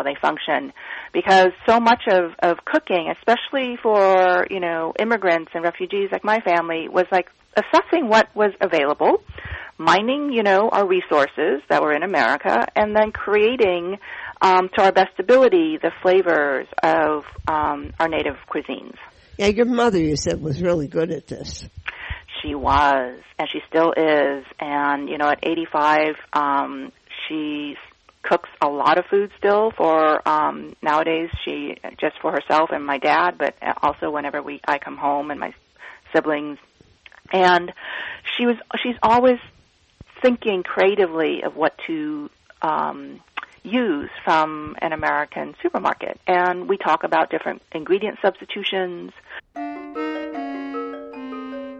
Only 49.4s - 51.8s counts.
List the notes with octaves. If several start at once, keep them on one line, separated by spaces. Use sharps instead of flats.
D4 F5
F#4
D#4 A#4
D5
C#4 F5
F#4
A#4
D5
C4 A5
A4
C#5